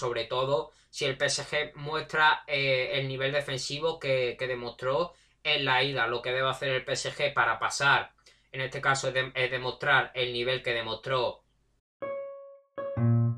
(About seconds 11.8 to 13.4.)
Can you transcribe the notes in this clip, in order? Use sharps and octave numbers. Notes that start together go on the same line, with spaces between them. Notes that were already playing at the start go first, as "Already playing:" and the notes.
C#5
C#5
A#2